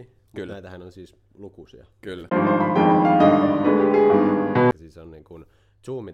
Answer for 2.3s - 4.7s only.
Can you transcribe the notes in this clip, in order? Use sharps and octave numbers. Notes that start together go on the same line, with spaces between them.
G#1 G2 F3 C5
C5
B5
G1 F2 D#3 G#3 G5
F5
G#1 G2 D3 D#5
D5
D2 D3 G#3 B4
G4
G4
G#4
G#1 G2 D#3 B3
B2 B3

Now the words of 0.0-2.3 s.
mutta Kyllä. näitähän on siis lukuisia. Kyllä.